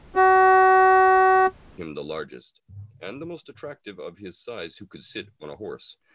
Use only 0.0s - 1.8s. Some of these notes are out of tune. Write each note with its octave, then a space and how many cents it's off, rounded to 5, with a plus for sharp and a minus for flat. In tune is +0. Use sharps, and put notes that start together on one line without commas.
F#4 +30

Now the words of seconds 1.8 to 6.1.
him the largest and the most attractive of his size who could sit on a horse.